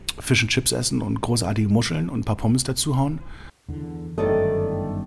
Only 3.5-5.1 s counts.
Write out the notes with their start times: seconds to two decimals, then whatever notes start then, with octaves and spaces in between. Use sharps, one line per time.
3.68 E2 D3
4.18 G1 F#2 D#3 A3 D5 D#5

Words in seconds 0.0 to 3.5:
Fish and Chips essen und großartige Muscheln und ein paar Pommes dazu hauen.